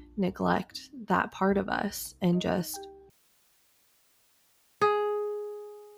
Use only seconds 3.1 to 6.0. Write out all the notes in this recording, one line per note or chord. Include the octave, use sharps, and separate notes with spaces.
G#4